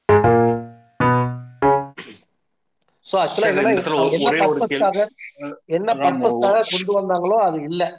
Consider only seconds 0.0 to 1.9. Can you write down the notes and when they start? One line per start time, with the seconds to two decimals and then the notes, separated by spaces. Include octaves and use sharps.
0.09 G#2 G#3
0.24 A#2 A#3
1.00 B2 B3
1.62 C#3 C#4